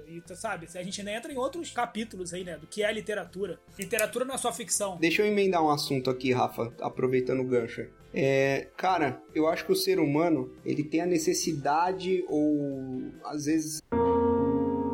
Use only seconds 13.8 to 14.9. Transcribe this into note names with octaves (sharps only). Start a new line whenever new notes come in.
F2 A#3
C#3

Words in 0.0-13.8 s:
E tá, sabe? A gente ainda entra em outros capítulos aí, né? Do que é literatura. Literatura não é só ficção. Deixa eu emendar um assunto aqui, Rafa, aproveitando o gancho. É, cara, eu acho que o ser humano ele tem a necessidade ou às vezes